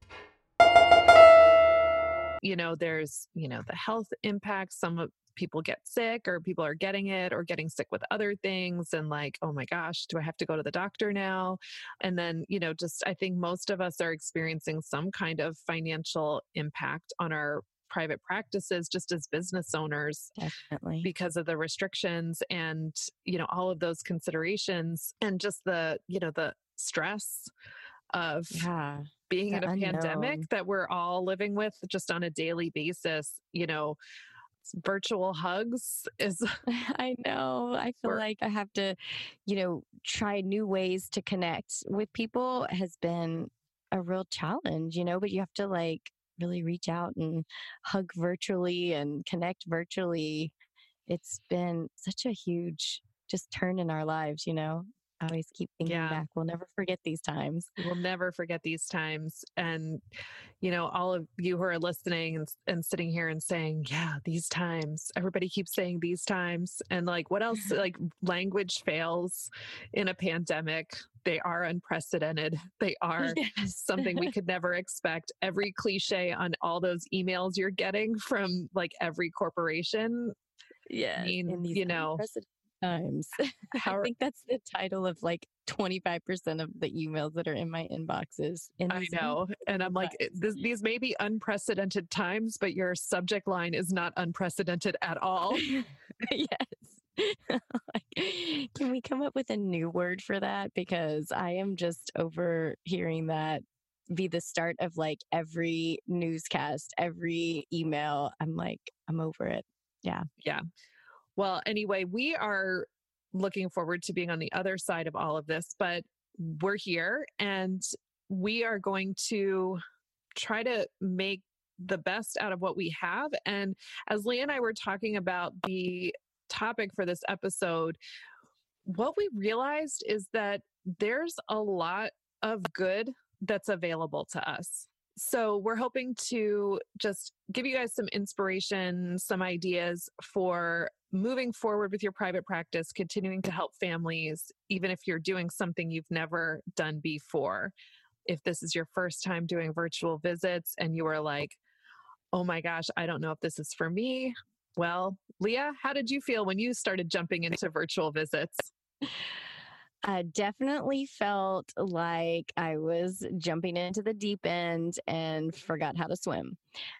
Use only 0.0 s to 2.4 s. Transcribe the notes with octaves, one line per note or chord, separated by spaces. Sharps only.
F5
F5
F5
F5
E5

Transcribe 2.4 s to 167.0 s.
You know, there's, you know, the health impacts. Some people get sick or people are getting it or getting sick with other things and like oh my gosh do i have to go to the doctor now and then you know just i think most of us are experiencing some kind of financial impact on our private practices just as business owners definitely because of the restrictions and you know all of those considerations and just the you know the stress of yeah, being in a unknown. pandemic that we're all living with just on a daily basis, you know, virtual hugs is I know. I feel like I have to, you know, try new ways to connect with people has been a real challenge, you know, but you have to like really reach out and hug virtually and connect virtually. It's been such a huge just turn in our lives, you know. I always keep thinking yeah. back. We'll never forget these times. We'll never forget these times. And, you know, all of you who are listening and, and sitting here and saying, yeah, these times, everybody keeps saying these times. And like, what else? like, language fails in a pandemic. They are unprecedented. They are yes. something we could never expect. Every cliche on all those emails you're getting from like every corporation. Yeah. I mean, you know, times. I think that's the title of like 25% of the emails that are in my inboxes. In I know. And I'm like, this, these may be unprecedented times, but your subject line is not unprecedented at all. yes. Can we come up with a new word for that? Because I am just over hearing that be the start of like every newscast, every email. I'm like, I'm over it. Yeah. Yeah. Well, anyway, we are looking forward to being on the other side of all of this, but we're here and we are going to try to make the best out of what we have. And as Leah and I were talking about the topic for this episode, what we realized is that there's a lot of good that's available to us. So, we're hoping to just give you guys some inspiration, some ideas for moving forward with your private practice, continuing to help families, even if you're doing something you've never done before. If this is your first time doing virtual visits and you are like, oh my gosh, I don't know if this is for me. Well, Leah, how did you feel when you started jumping into virtual visits? I definitely felt like I was jumping into the deep end and forgot how to swim.